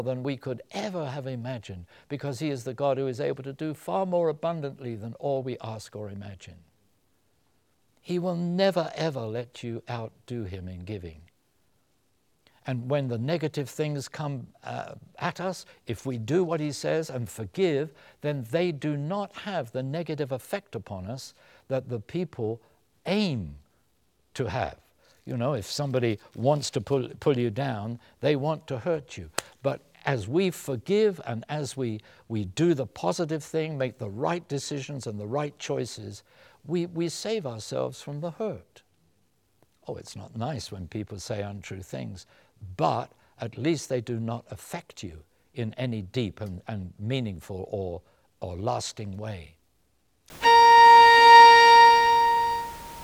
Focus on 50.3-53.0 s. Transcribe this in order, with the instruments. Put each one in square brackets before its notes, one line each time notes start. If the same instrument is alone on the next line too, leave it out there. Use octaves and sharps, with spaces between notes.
[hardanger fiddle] A#4 A#5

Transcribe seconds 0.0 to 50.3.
than we could ever have imagined because He is the God who is able to do far more abundantly than all we ask or imagine. He will never ever let you outdo Him in giving. And when the negative things come uh, at us, if we do what He says and forgive, then they do not have the negative effect upon us that the people aim to have. You know, if somebody wants to pull, pull you down, they want to hurt you. But as we forgive and as we, we do the positive thing, make the right decisions and the right choices, we, we save ourselves from the hurt. Oh, it's not nice when people say untrue things, but at least they do not affect you in any deep and, and meaningful or, or lasting way.